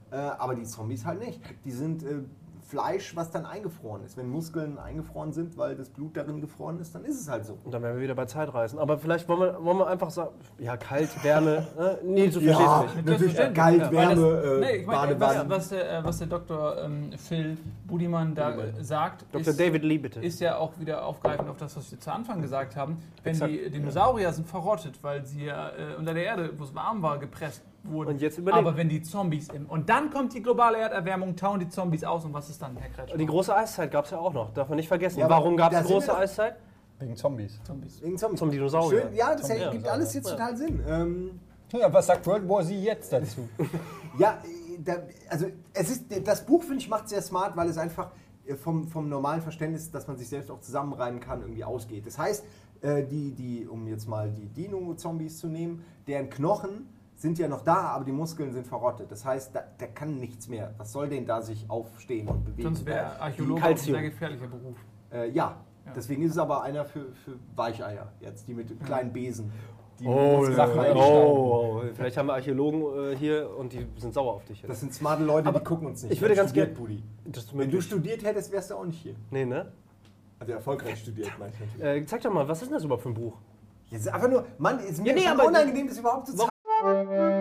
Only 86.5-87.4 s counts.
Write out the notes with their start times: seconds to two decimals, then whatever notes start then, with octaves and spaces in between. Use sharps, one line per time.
86.68 A4
86.81 G3 G4
87.05 G3
87.17 E4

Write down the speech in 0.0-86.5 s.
Aber die Zombies halt nicht. Die sind Fleisch, was dann eingefroren ist. Wenn Muskeln eingefroren sind, weil das Blut darin gefroren ist, dann ist es halt so. Und dann wären wir wieder bei Zeitreisen. Aber vielleicht wollen wir, wollen wir einfach sagen, ja, kalt, Wärme. äh, nee, du verstehst Ja. mich. Natürlich, kalt, weil Wärme, das, äh, nee, ich meine, was, was, der, äh, was der Dr. Ähm, Phil Budiman da äh, sagt, Dr. ist, David Lee, bitte. ist ja auch wieder aufgreifend auf das, was wir zu Anfang gesagt haben. Wenn Exakt. die Dinosaurier sind verrottet, weil sie ja äh, unter der Erde, wo es warm war, gepresst wurden. Und jetzt überleben. Aber wenn die Zombies im. Und dann kommt die globale Erderwärmung, tauen die Zombies aus und was ist dann, Herr Kretschmer? die große Eiszeit gab es ja auch noch, darf man nicht vergessen. Ja, Warum gab es sind große Eiszeit? Wegen Zombies. Zombies. Wegen Zombies. Zum Dinosaurier. Schön, ja, das ergibt Dinosaurier. alles jetzt total Sinn. Ähm, Ja, was sagt World War Z jetzt dazu? Ja, da, also es ist, das Buch, finde ich, macht sehr smart, weil es einfach äh, vom, vom normalen Verständnis, dass man sich selbst auch zusammenreimen kann, irgendwie ausgeht. Das heißt, äh, die, die, um jetzt mal die Dino-Zombies zu nehmen, deren Knochen sind ja noch da, aber die Muskeln sind verrottet. Das heißt, da, da kann nichts mehr. Was soll denn da sich aufstehen und bewegen? Sonst wäre Die- Archäologe ein sehr gefährlicher Beruf. Äh, ja. Ja. deswegen ist es aber einer für, für Weicheier, jetzt die mit kleinen Besen. Die Oh, oh, einstauben. oh, vielleicht haben wir Archäologen äh, hier und die sind sauer auf dich. Jetzt. Das sind smarte Leute, die gucken uns nicht. ich würde ganz studiert, gern- Budi. Das ist Wenn du studiert hättest, wärst du auch nicht hier. Nee, ne? Also erfolgreich studiert, meine ich natürlich. Äh, zeig doch mal, was ist denn das überhaupt für ein Buch? Jetzt ist einfach nur, Mann, es ist mir Ja, nee, unangenehm, das überhaupt zu Warum?